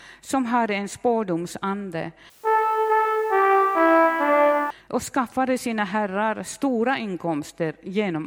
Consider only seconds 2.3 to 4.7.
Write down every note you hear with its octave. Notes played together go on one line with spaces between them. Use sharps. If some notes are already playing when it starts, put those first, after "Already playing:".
A4
A4
G4
E4
D4